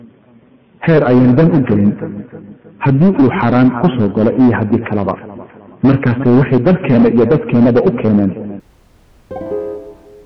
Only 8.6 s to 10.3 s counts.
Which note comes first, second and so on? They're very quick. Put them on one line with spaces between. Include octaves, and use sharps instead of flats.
C5 F#5 E4 D4 G#4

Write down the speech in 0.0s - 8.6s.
heer ayaan dan u gelin. Haddii uu xaraan ku soo galo iyo haddii kaleba markaase waxay dalkeena iyo dadkeenaba u keeneen